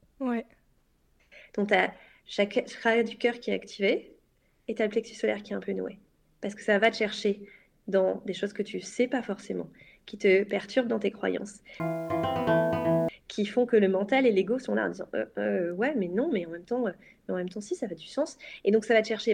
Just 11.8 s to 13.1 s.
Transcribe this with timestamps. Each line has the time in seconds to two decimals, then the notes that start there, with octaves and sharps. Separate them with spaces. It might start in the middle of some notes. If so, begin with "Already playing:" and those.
Already playing: E3 F4
12.10 E3 F4
12.23 C4
12.36 B3
12.47 E3 A3
12.73 B3
12.85 E3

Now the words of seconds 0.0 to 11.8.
Ouais. Donc, tu as le chakra du cœur qui est activé et tu as le plexus solaire qui est un peu noué. Parce que ça va te chercher dans des choses que tu sais pas forcément, qui te perturbent dans tes croyances,